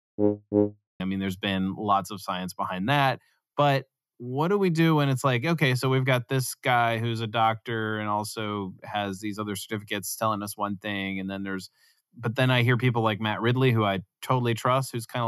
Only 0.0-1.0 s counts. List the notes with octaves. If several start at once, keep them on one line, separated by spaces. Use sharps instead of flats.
G#2
G#2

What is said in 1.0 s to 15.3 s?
I mean, there's been lots of science behind that. But what do we do when it's like, okay, so we've got this guy who's a doctor and also has these other certificates telling us one thing, and then there's but then I hear people like Matt Ridley, who I totally trust, who's kind of